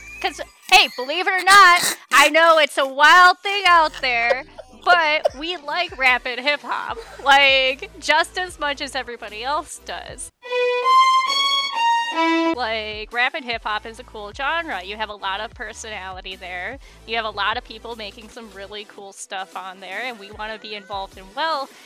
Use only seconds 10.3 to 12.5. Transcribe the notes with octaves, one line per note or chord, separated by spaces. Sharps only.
B4
C6
C#6
A#5
E4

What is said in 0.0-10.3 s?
because hey, believe it or not, I know it's a wild thing out there, but we like rapid hip hop like just as much as everybody else does.